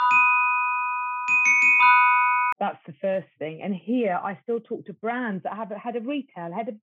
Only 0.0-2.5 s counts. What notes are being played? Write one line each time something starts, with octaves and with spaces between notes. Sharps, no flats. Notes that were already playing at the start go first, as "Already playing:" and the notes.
Already playing: B5 D#6 F#6
D#7
D#7
C#7
D#7
B5 D#6 F#6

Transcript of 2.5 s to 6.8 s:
That's the first thing. And here, I still talk to brands that have a head of retail, head of